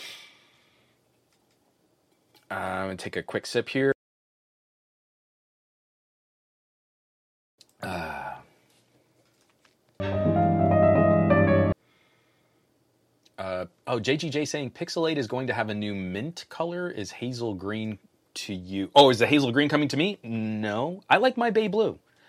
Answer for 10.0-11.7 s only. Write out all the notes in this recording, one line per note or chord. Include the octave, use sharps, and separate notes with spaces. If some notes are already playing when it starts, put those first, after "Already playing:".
Already playing: G2 D5
D#5
E3 G#3
F5
G2 E5
D#5
E5
E3 G#3 D#5
G2 D5
C#5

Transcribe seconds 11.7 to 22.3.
Uh, oh, JGJ saying Pixel 8 is going to have a new mint color. Is hazel green to you? Oh, is the hazel green coming to me? No, I like my bay blue.